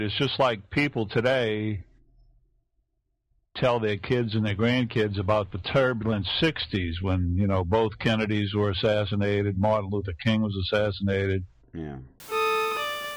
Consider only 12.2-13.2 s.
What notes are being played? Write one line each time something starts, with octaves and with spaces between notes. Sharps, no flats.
A4 D#6
D5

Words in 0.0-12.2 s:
It's just like people today tell their kids and their grandkids about the turbulent '60s when you know both Kennedys were assassinated, Martin Luther King was assassinated, yeah